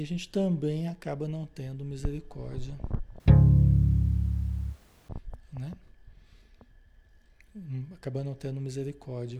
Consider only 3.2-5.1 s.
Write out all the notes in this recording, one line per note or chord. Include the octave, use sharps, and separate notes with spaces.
C#2 G#2 C#3 F3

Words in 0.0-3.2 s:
a gente também acaba não tendo misericórdia,